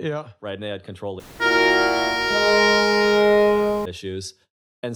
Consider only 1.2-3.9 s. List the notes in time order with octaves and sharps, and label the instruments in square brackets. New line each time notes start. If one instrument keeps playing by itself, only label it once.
[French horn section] A#2 E4 F#4 [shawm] A#4
[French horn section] G#3